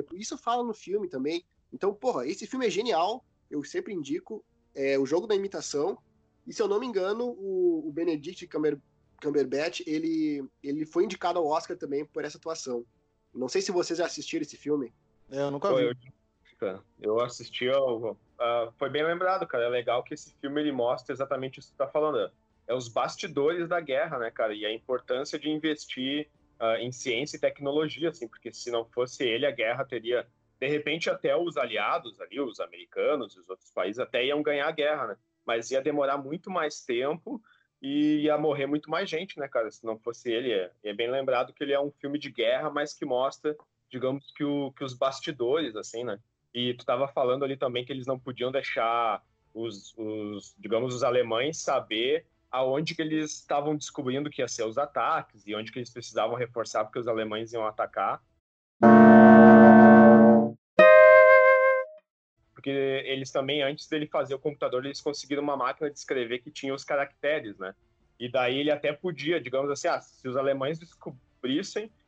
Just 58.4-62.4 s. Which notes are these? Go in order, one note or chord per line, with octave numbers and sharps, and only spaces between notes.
A#2 D3 A3
C5 D#5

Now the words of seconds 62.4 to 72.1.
porque eles também, antes dele fazer o computador, eles conseguiram uma máquina de escrever que tinha os caracteres, né? E daí ele até podia, digamos assim, ah, se os alemães descobrissem,